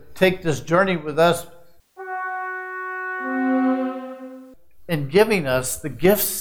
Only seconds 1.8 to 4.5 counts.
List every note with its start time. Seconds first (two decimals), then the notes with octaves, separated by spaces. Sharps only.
1.99 F#4
3.20 C4